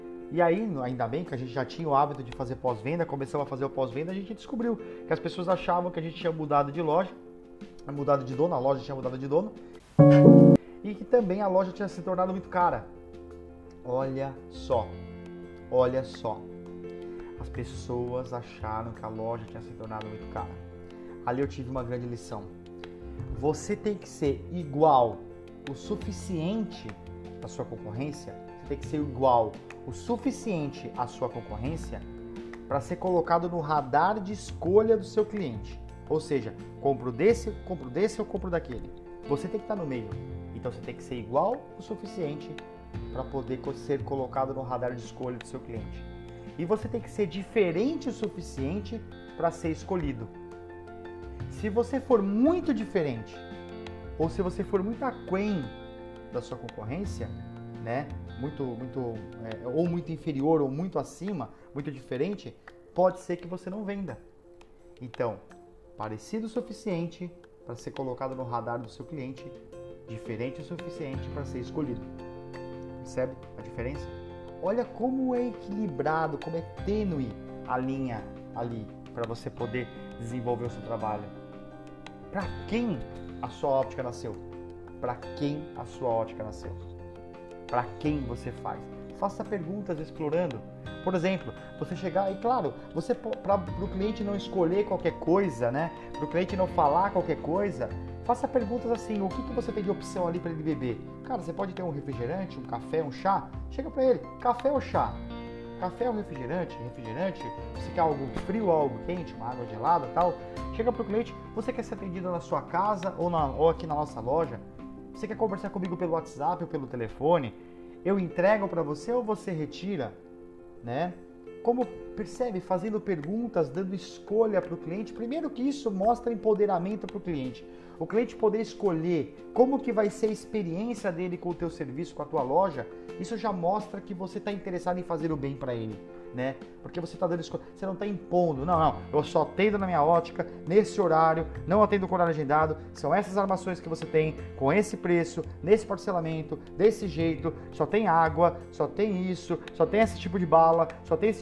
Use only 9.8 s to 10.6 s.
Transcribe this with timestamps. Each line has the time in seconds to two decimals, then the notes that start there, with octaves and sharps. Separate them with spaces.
9.99 D3 C#5
10.24 F3 A#3 C#4